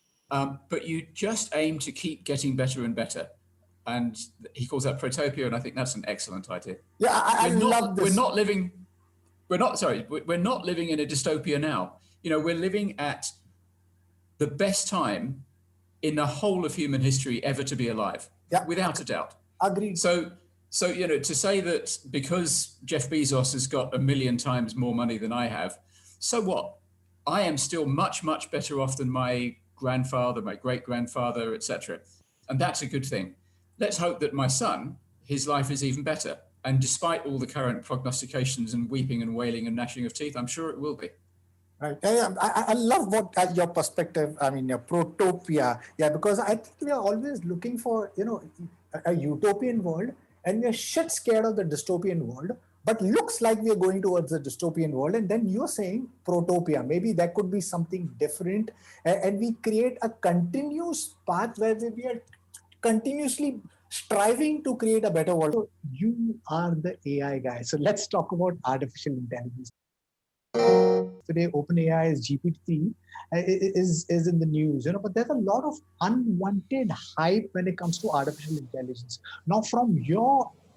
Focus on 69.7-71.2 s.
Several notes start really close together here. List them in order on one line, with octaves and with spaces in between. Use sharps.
A#2 C4 A#3 F#3